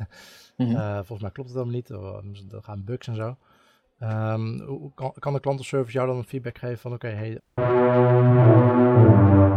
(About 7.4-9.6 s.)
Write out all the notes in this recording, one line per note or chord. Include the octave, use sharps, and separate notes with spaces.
B2
B2
A2
B2
A2
G2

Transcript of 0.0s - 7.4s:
-hmm. volgens mij klopt het helemaal niet. Er gaan bugs en zo. Um, hoe kan, kan, de klantenservice jou dan een feedback geven van oké, okay, hey,